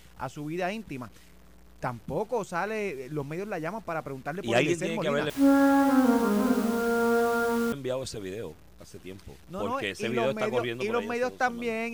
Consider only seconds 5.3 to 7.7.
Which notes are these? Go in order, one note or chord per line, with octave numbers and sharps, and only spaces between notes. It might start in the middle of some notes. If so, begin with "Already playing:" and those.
C#4
C4
A#3
G#3
C4
A#3
G#3
A#3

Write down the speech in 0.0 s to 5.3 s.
a su vida íntima. Tampoco sale, los medios la llaman para preguntarle y por alguien Eliezer tiene que haberle